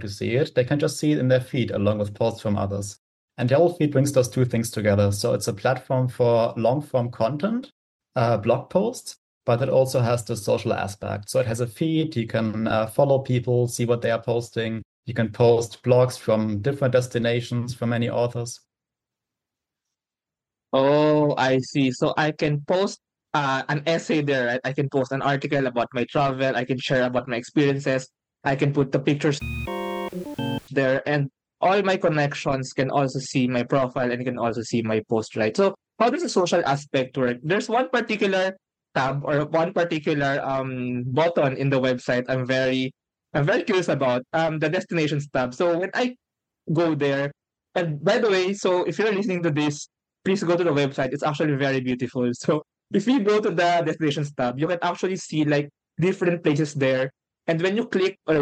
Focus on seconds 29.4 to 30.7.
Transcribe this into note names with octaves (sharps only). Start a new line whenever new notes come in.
D2 A#2 D#6
G3 F4 C5 A#5 C#6
F3 F#3
D4
A#2 C#3 A#3 C#4 A5 G6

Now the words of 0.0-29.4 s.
to see it. They can just see it in their feed along with posts from others. And the whole feed brings those two things together. So it's a platform for long form content, uh, blog posts, but it also has the social aspect. So it has a feed. You can uh, follow people, see what they are posting. You can post blogs from different destinations from many authors. Oh, I see. So I can post uh, an essay there, right? I can post an article about my travel. I can share about my experiences. I can put the pictures